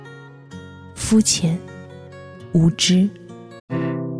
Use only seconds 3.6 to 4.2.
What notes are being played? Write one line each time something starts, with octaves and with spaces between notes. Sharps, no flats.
C3 E3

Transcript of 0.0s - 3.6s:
肤浅、无知、